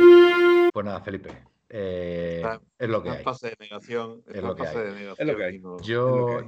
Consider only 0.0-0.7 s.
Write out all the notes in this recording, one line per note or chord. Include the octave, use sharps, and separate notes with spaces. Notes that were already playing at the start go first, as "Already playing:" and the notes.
Already playing: F4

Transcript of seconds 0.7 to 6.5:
Pues nada, Felipe. eh, es lo que hay. fase de negación. Es lo que hay. de negación Es lo que hay. es lo Yo, que hay.